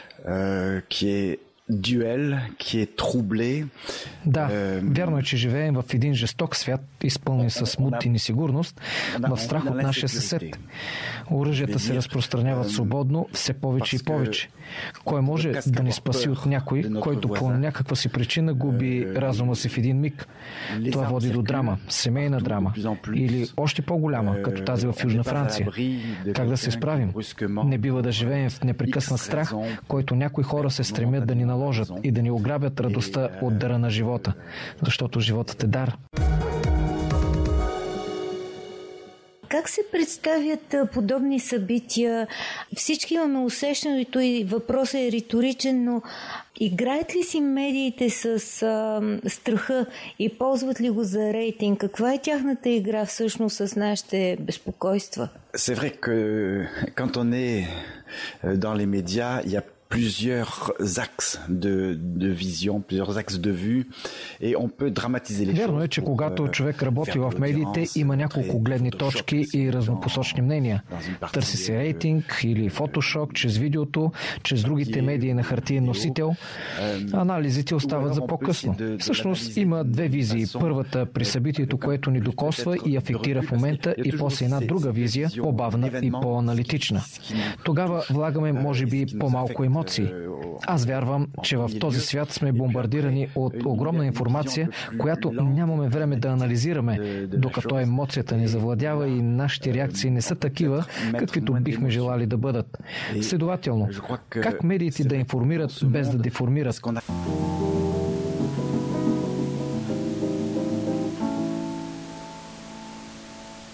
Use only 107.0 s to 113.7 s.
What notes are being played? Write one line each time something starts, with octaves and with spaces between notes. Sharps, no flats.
F2
C3 D#3 G3
F2
C3 D#3 G3
F2
C3 D#3 G3
F2
C3 D#3 G3
C#3
F#3 B3 D#4
C#3
F#3 B3 D#4
C#3
F#3 B3 D#4
C#3
F#3 B3 D#4
A2
E3 G3 C4 D#4
A2
E3 G3 C4 D#4
A2
E3 G3 C4 D#4
A2
E3 G3 C4 D#4
E3
A3 C#4
E3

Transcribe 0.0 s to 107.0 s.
euh, qui est duel, qui est troublé. Да, е, вярно е, че живеем в един жесток свят, изпълнен с смут и несигурност, в страх от нашия съсед. Оръжията се разпространяват свободно, все повече и повече. Кой може да ни спаси от някой, който по някаква си причина губи разума си в един миг? Това води до драма, семейна драма или още по-голяма, като тази в Южна Франция. Как да се справим? Не бива да живеем в непрекъснат страх, който някои хора се стремят да ни наложат и да ни ограбят радостта от дара на живота, защото животът е дар. Как се представят подобни събития? Всички имаме усещането и въпросът е риторичен, но играят ли си медиите с а, страха и ползват ли го за рейтинг? Каква е тяхната игра всъщност с нашите безпокойства? C'est vrai que quand on est dans les médias, il y a plusieurs axes de, de vision, plusieurs axes de vue et on peut dramatiser les Верно е, че когато човек работи в медиите, има няколко гледни точки и разнопосочни мнения. Търси се рейтинг или фотошок чрез видеото, чрез другите медии на хартиен носител. Анализите остават за по-късно. Всъщност има две визии. Първата при събитието, което ни докосва и афектира в момента и после една друга визия, по-бавна и по-аналитична. Тогава влагаме, може би, по-малко емоции емоции. Аз вярвам, че в този свят сме бомбардирани от огромна информация, която нямаме време да анализираме, докато емоцията ни завладява и нашите реакции не са такива, каквито бихме желали да бъдат. Следователно, как медиите да информират без да деформират